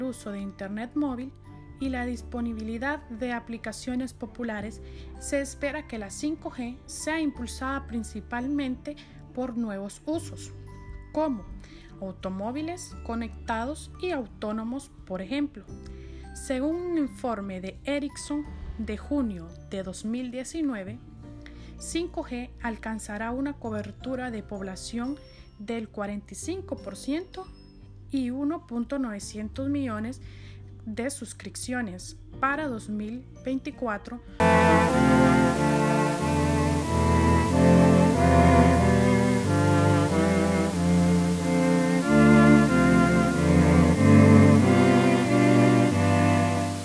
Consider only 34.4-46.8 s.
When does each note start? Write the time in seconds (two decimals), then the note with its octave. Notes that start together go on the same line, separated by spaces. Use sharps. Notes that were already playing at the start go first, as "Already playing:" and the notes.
Already playing: F2 E3 A3
34.90 D2 C3 F3 C4
35.55 D3 F3 A3
36.20 E2 D3 A3
36.85 E2 B2 A3 E4
37.50 F2 C3 F3 A3 D4
38.15 E2 C3 F3 B3 F4
38.79 B2 G3 B3
39.44 G2 D3 F3
40.09 F2 E3 G3
40.73 F2 D3 F3
41.38 D3 F3 C4
42.03 D2 D3 A3 D4 F4
42.68 D2 C3 F3 C4 F4
43.33 E2 D3 F3 B3
43.97 G2 D3 A3 C4
44.62 C3 G3 B3 F4
45.27 B2 G3 D4 F4
45.92 G2 E3 B3 D4 F4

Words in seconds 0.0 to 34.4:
uso de Internet móvil y la disponibilidad de aplicaciones populares, se espera que la 5G sea impulsada principalmente por nuevos usos, como automóviles conectados y autónomos, por ejemplo. Según un informe de Ericsson, de junio de 2019, 5G alcanzará una cobertura de población del 45% y 1.900 millones de suscripciones para 2024,